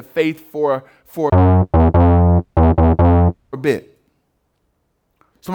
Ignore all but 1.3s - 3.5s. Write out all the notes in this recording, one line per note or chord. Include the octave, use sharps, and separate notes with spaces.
F#2
E2
F2
E2
E2
F2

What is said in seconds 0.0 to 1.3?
faith for, for